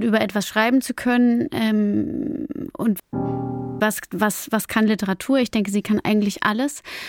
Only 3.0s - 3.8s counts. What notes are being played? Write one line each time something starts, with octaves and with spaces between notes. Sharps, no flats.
E2 B2 G3 C#4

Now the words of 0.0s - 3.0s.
über etwas schreiben zu können. Ähm, und